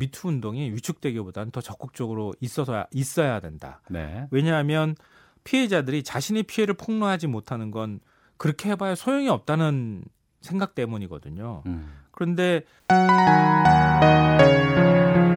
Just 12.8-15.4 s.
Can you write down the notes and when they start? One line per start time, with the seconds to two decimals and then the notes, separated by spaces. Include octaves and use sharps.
12.90 F#3 F#5
13.09 B5
13.18 A#5
13.27 D#3 G#5
13.65 D#2 F#5
14.02 D#3 D#5
14.39 C#3 C#5
14.77 F3
15.15 F3